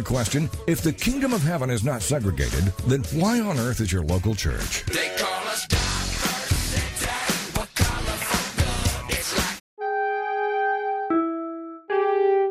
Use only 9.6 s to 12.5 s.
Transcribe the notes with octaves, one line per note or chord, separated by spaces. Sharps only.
G#4 G5
E4
G4 G#4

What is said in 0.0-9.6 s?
question if the kingdom of heaven is not segregated, then why on earth is your local church? They call us diversity,